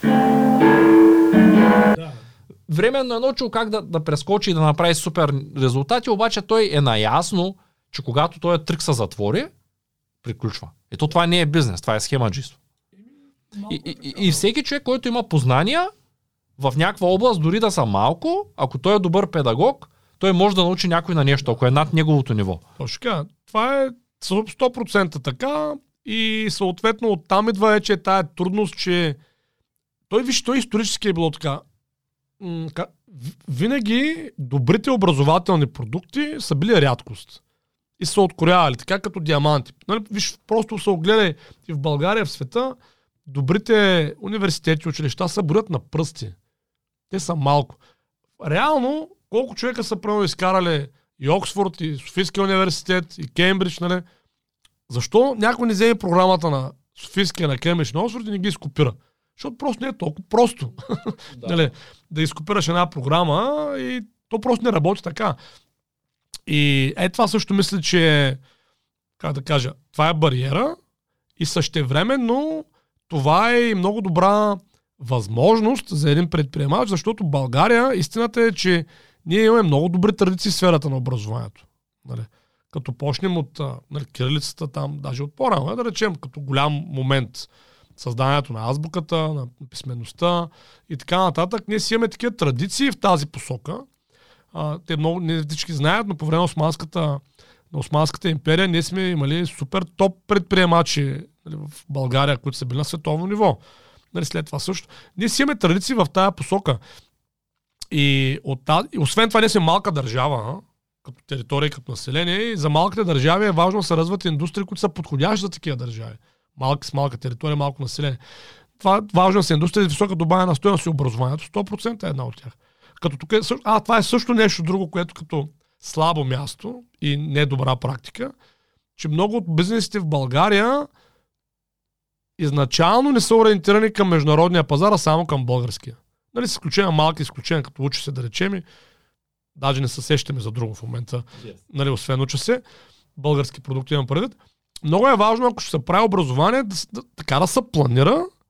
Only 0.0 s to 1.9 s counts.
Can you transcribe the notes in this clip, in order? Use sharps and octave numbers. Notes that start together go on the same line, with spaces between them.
D2 D3 C4
E4 A4 A#4 A5
F#3 A3 D#4
D3 G#3 G#4 B4 C5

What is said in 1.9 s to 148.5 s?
Да, временно е научил как да, да прескочи и да направи супер резултати, обаче той е наясно, че когато този трик се затвори, приключва. Ето това не е бизнес, това е схемаджиство. И, и, и, всеки човек, който има познания в някаква област, дори да са малко, ако той е добър педагог, той може да научи някой на нещо, ако е над неговото ниво. Точно. Това е 100% така и съответно оттам идва вече тая трудност, че той, виж, той исторически е било така. Винаги добрите образователни продукти са били рядкост. И са откорявали, така като диаманти. Нали, виж, просто се огледай и в България, в света, добрите университети, училища са броят на пръсти. Те са малко. Реално, колко човека са правилно изкарали и Оксфорд, и Софийския университет, и Кембридж, нали? Защо някой не вземе програмата на Софийския, на Кембридж, на Оксфорд и не ги изкопира? Защото просто не е толкова просто. Да, нали, да изкопираш една програма и то просто не работи така. И е това също мисля, че как да кажа, това е бариера и същевременно това е много добра възможност за един предприемач, защото България, истината е, че ние имаме много добри традиции в сферата на образованието. Нали? Като почнем от нали, кирилицата там, даже от по-рано, да речем, като голям момент създанието на азбуката, на писмеността и така нататък. Ние си имаме такива традиции в тази посока. А, те много не всички знаят, но по време на Османската, на Османската империя ние сме имали супер топ предприемачи нали, в България, които са били на световно ниво. Нали, след това също. Ние си имаме традиции в тая посока. И, от тази, и освен това, ние сме малка държава, като територия като население. И за малките държави е важно да се развиват индустрии, които са подходящи за такива държави. Малка с малка територия, малко население. Това важно са индустрии с висока добавена стоеност и образованието. 100% е една от тях. Като тук е, а, това е също нещо друго, което като слабо място и недобра практика, че много от бизнесите в България изначално не са ориентирани към международния пазар, а само към българския. Нали, с изключение малки изключения, като учи се да речем, и даже не се сещаме за друго в момента, Yes. нали, освен учи се, български продукти имам предвид. Много е важно, ако ще се прави образование, да, да, така да се планира,